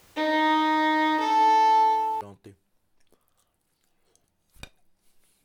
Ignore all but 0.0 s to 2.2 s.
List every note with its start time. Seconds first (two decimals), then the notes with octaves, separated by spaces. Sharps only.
0.16 D#4
1.19 A4